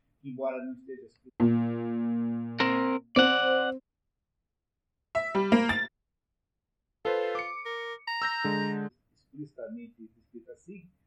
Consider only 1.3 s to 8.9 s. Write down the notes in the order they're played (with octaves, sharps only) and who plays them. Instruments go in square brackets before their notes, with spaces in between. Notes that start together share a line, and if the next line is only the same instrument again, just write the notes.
[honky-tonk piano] A#2
[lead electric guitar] C4 A#4
[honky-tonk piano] C4 [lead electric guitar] D5 F#5
[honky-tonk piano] E5
G3
A#3
A6
[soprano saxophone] F4 [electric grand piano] A4 B4 C5
[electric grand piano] D6 C#7
[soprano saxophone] A#4
A#5
[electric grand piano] E6 G6 A#6
D3 G#3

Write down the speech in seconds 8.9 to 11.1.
explicitamente escrito assim,